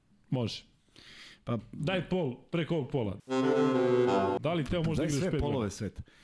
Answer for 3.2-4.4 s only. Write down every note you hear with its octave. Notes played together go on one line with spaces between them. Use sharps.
C3
D3
C3
B2
G2